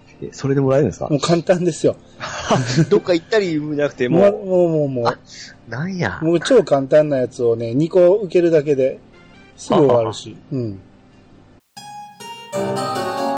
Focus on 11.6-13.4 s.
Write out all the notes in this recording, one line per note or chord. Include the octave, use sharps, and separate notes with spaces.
G#5
A#4
C2 A2 D5
C4 D#5 A5
A3 C#4 F#4
A#3 C#4